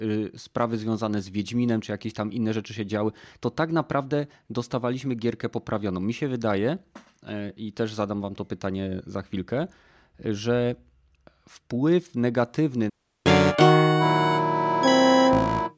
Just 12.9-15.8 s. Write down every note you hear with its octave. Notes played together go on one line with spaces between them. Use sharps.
F#2 D3 F#3 D5 F5 G#5
D#3 F#4 F#5
A#2 F#3 E4
C4 B5 G#6
A1